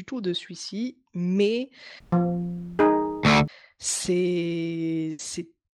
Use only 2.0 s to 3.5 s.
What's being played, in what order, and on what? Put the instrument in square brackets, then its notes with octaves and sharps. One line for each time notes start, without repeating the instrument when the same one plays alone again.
[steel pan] F3
D#4 G#4
[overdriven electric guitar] D2 D3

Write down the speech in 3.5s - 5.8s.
c'est c'est